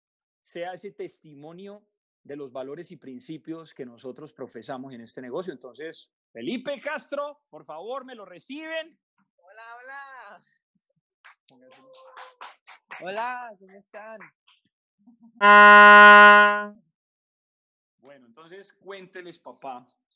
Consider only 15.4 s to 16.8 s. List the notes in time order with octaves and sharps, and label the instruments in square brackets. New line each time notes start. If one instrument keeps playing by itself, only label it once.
[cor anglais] G#3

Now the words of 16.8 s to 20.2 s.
Bueno, entonces cuénteles, papá.